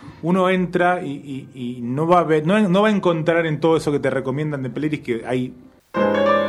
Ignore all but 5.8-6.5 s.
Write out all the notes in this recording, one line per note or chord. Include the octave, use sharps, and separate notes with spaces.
G2 E3 G#3 C5
C#5
D5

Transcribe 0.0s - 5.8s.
uno entra y, y- no, va a ver, no, va a encontrar en todo eso que te recomiendan de playlists que hay